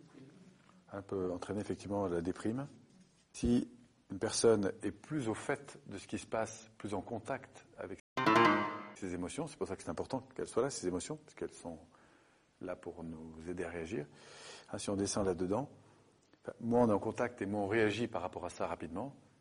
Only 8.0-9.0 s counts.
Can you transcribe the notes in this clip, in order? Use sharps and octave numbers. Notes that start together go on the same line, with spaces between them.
C3
A2
A#2
G#2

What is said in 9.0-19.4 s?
ses émotions, c'est pour ça que c'est important qu'elles soient là, ces émotions, parce qu'elles sont là pour nous aider à réagir. Hein, si on descend là-dedans, moins on est en contact et moins on réagit par rapport à ça rapidement,